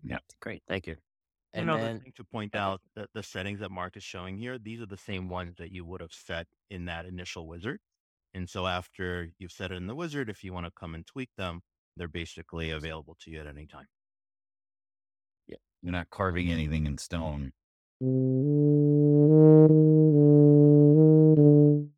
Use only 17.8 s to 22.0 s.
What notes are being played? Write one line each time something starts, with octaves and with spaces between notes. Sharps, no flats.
C3
D3
D#3
D#3
D3
D#3
D3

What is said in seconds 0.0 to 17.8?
Yeah. Great. Thank you. And And Another then, thing to point out that the settings that Mark is showing here, these are the same ones that you would have set in that initial wizard. And so after you've set it in the wizard, if you want to come and tweak them, they're basically available to you at any time. Yeah. You're not carving anything in stone.